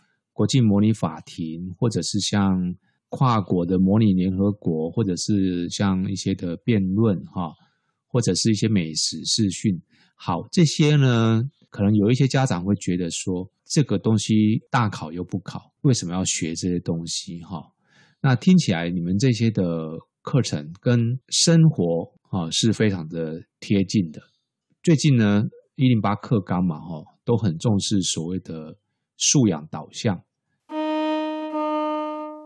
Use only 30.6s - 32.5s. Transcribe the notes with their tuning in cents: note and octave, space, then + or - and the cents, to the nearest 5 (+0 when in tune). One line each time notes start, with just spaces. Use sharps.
D#4 -10
D#4 -40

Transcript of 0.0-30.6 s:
国际模拟法庭，或者是像跨国的模拟联合国，或者是像一些的辩论哈，或者是一些美食视讯，好，这些呢，可能有一些家长会觉得说，这个东西大考又不考，为什么要学这些东西哈？那听起来你们这些的课程跟生活啊是非常的贴近的。最近呢，一零八课纲嘛哈，都很重视所谓的素养导向。